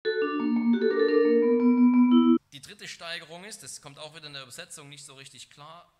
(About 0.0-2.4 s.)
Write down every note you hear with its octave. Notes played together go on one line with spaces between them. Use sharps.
F#4 A4
D4
A#3
A#3
F#4 G4
A4
D4 A#4
A4
D4 A#4
A#3
B3
B3
B3
B3
E4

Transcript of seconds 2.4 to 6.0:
die dritte Steigerung ist, das kommt auch wieder in der Übersetzung nicht so richtig klar